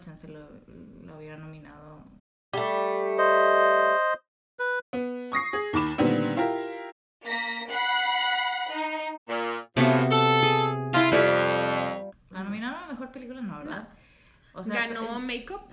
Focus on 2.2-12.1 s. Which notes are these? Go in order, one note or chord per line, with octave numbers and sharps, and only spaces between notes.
G3 A3
C5 D#5
B4
B3
C#6 D#6 A#6 C7
G#4
D#2 D#3 B5 D6 E7
A#2 D3 D#3 G3 B3 C4
E4 F4 G4 A#4
A#3 A#6 B6
F#5 B5 F#6 C7
D#4
A#2
A2 C3 E3 F3 B3 F#4
A4
G#4
E4 F4 A#5
F2 G3 F4 G4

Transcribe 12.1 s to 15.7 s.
La nominaron a mejor película, no, ¿verdad? O Ganó Makeup.